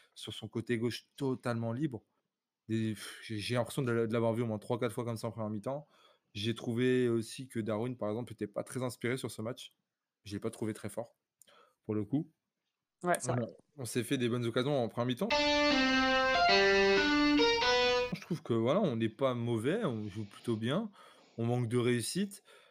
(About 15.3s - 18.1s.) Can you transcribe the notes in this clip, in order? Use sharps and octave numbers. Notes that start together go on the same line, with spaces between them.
D4
C4
F5
G3
D4
A#4
B3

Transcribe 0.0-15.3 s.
sur son côté gauche totalement libre. J'ai l'impression de l'avoir vu au moins 3-4 fois comme ça en première mi-temps. J'ai trouvé aussi que Darwin, par exemple, n'était pas très inspiré sur ce match. Je l'ai pas trouvé très fort, pour le coup. Ouais, on, s'est fait des bonnes occasions en première mi-temps.